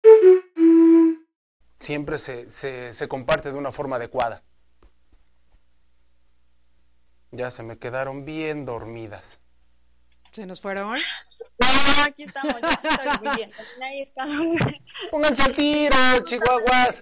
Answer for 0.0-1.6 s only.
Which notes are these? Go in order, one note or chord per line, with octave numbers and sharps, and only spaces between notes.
A4
F#4
E4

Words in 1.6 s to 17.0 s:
siempre se, se, se comparte de una forma adecuada. Ya se me quedaron bien dormidas. ¿Se nos fueron? No, aquí estamos, aquí estoy muy bien. Ahí estamos. Pónganse al tiro, chihuahuas.